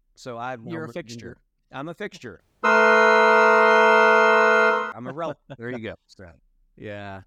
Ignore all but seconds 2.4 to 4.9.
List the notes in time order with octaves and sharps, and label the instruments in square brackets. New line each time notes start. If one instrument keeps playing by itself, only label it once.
[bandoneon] A3 A#4 B4 C6 D#6 E6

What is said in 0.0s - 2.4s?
So I've you're a fixture. I'm a fixture.